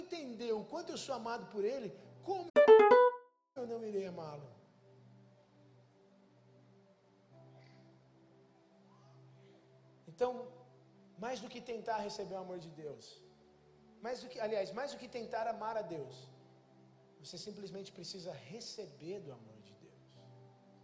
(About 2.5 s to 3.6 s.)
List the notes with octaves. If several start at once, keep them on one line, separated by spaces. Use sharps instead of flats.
D5
A4
G#4
B4